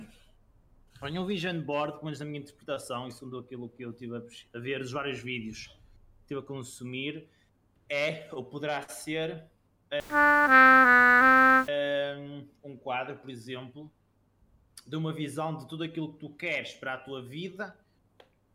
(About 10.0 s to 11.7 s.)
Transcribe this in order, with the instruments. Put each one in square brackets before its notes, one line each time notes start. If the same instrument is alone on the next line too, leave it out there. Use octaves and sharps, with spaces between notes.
[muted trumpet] D4
C4
B3
C4